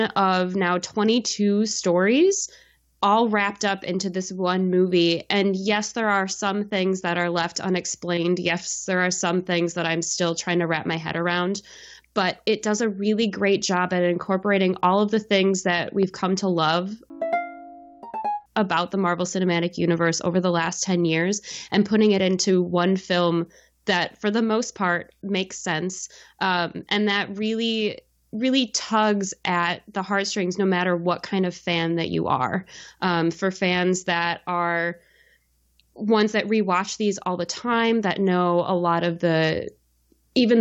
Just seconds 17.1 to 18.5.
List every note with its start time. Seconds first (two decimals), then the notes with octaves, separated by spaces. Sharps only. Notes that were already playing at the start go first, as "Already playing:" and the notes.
Already playing: C#4 E4
17.21 E5
17.33 F5
18.03 A#5
18.14 A5
18.24 G#5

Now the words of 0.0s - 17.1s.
of now 22 stories, all wrapped up into this one movie. And yes, there are some things that are left unexplained. Yes, there are some things that I'm still trying to wrap my head around. But it does a really great job at incorporating all of the things that we've come to love